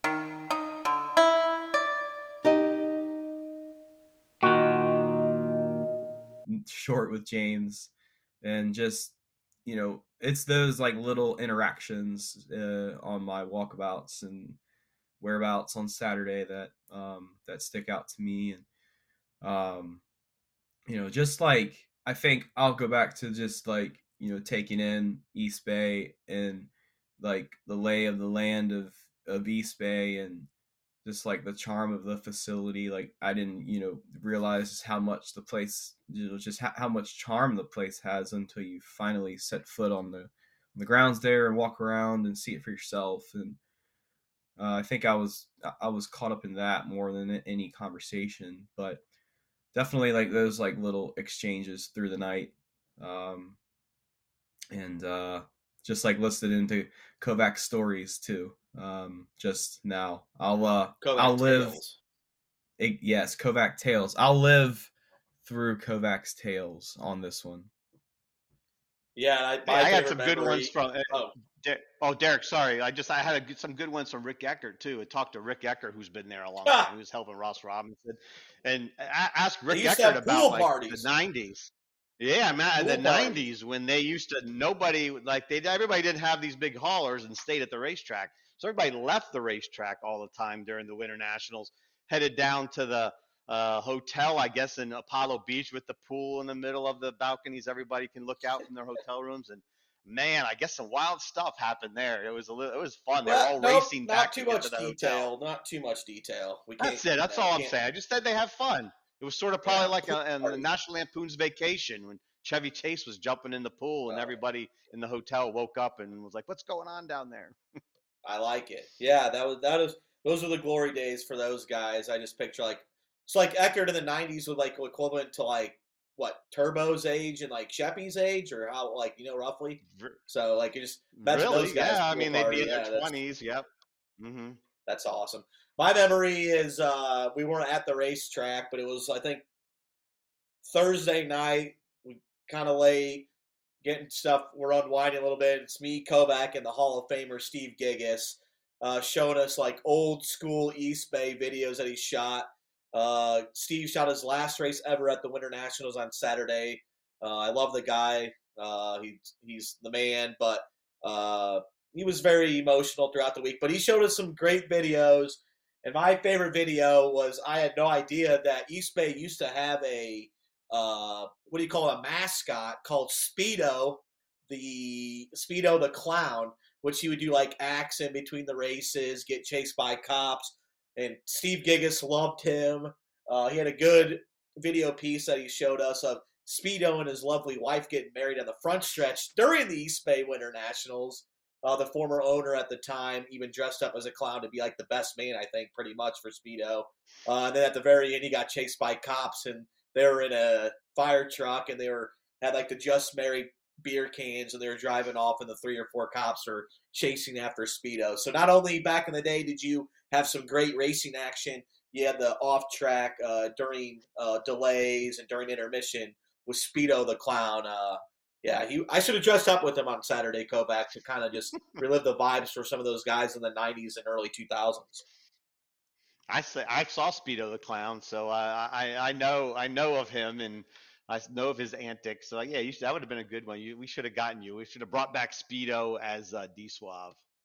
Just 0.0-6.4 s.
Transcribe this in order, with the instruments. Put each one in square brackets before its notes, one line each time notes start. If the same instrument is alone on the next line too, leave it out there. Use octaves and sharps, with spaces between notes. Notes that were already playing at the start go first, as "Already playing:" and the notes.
[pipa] D#3
D#4
D3
E4
D5
[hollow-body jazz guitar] D#4 G4 D#5
[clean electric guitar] A#2 D#3 [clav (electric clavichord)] F#4 [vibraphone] D#5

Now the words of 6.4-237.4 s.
short with james and just you know it's those like little interactions uh, on my walkabouts and whereabouts on saturday that um that stick out to me. And um you know just like i think i'll go back to just like you know taking in east bay and like the lay of the land of of East Bay and just like the charm of the facility. Like I didn't, you know, realize how much the place, you know, just how, how much charm the place has until you finally set foot on the on the grounds there and walk around and see it for yourself. And uh, I think I was I was caught up in that more than any conversation, but definitely like those like little exchanges through the night. Um, and uh, just like listed into Kovac stories too. Um, just now, I'll uh, Kovac I'll live. It, yes, Kovac tales. I'll live through Kovac's tales on this one. Yeah, I, I got some memory, good ones from. Uh, oh. De- oh, Derek, sorry. I just I had a, some good ones from Rick Eckert too. I talked to Rick Eckert, who's been there a long time. He was helping Ross Robinson, and I asked Rick Eckert about like, the '90s. Yeah, I man, the '90s when they used to nobody like they everybody didn't have these big haulers and stayed at the racetrack, so everybody left the racetrack all the time during the Winter Nationals, headed down to the uh, hotel, I guess, in Apollo Beach with the pool in the middle of the balconies. Everybody can look out from their hotel rooms, and man, I guess some wild stuff happened there. It was a little, it was fun. They're all nope, racing not back. Not too much to detail. Hotel. Not too much detail. We that's it. That's all I'm saying. I just said they have fun. It was sort of probably like a, a, a National Lampoon's Vacation when Chevy Chase was jumping in the pool, and everybody in the hotel woke up and was like, "What's going on down there?" I like it. Yeah, that was that was those are the glory days for those guys. I just picture like it's like Eckert in the '90s was like equivalent to like what Turbo's age and like Sheppy's age, or how like you know roughly. So like you just really, those guys yeah. I mean, they'd be in yeah, their twenties. Yep. Mm-hmm. That's awesome. My memory is uh, we weren't at the racetrack, but it was I think Thursday night We kind of late, getting stuff. We're unwinding a little bit. It's me, Kovac, and the Hall of Famer Steve Gigas, uh, showing us like old school East Bay videos that he shot. Uh, Steve shot his last race ever at the Winter Nationals on Saturday. Uh, I love the guy. Uh, he, he's the man, but uh, he was very emotional throughout the week. But he showed us some great videos. And my favorite video was I had no idea that East Bay used to have a uh, what do you call it, a mascot called Speedo, the Speedo the clown, which he would do like acts in between the races, get chased by cops. And Steve Gigas loved him. Uh, he had a good video piece that he showed us of Speedo and his lovely wife getting married on the front stretch during the East Bay Winter Nationals. Uh, the former owner at the time even dressed up as a clown to be like the best man, I think, pretty much for Speedo. Uh, and then at the very end, he got chased by cops, and they were in a fire truck and they were had like the just married beer cans and they were driving off and the three or four cops were chasing after speedo so not only back in the day did you have some great racing action you had the off track uh, during uh, delays and during intermission with speedo the clown uh, yeah he, i should have dressed up with him on saturday kovac to kind of just relive the vibes for some of those guys in the 90s and early 2000s I say I saw Speedo the clown, so I I, I know I know of him and I know of his antics. So yeah, should, that would have been a good one. You, we should have gotten you. We should have brought back Speedo as uh, D Suave.